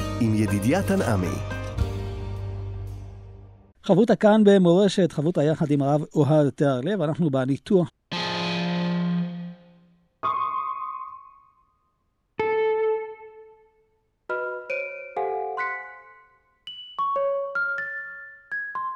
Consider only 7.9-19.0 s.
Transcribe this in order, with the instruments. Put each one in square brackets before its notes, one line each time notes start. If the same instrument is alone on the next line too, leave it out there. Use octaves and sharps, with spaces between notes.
[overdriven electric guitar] F3 G#4
[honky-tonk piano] C6 C#6 D#6
[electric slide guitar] A4
[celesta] F#4 B4 D#5 B5 F6
C5 C#5 D7 D#7
G4 A4 C5 F5 F#5 G#5
C6 F#6 B6 C#7
F#7
C#6
C#5
F6
A6
G#6
C6